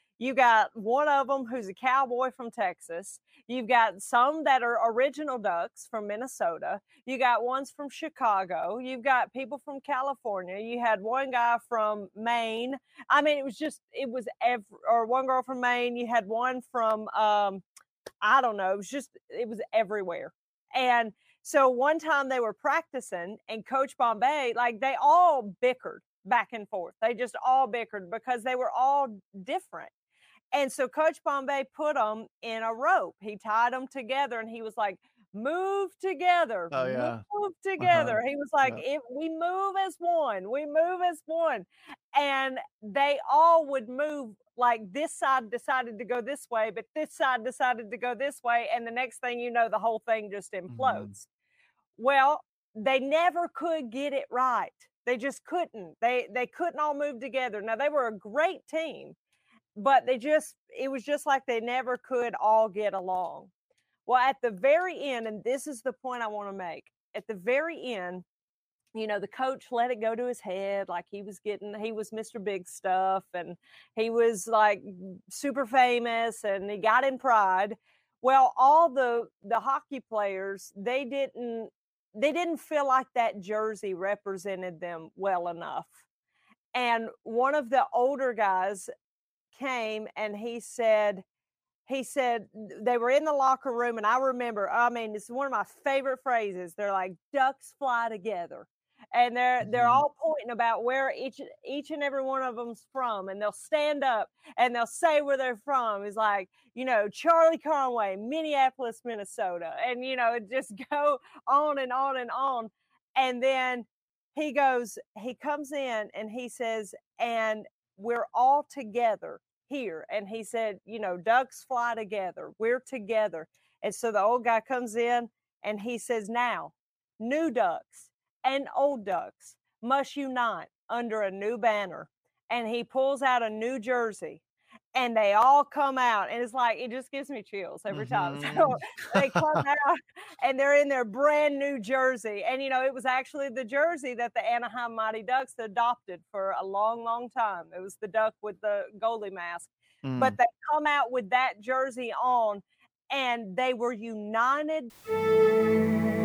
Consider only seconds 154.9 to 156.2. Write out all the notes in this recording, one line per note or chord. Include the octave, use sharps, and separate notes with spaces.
G2 E3 A3 A4